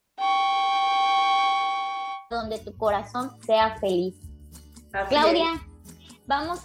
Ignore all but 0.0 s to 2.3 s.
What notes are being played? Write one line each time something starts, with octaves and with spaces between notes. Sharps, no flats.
G5 C#6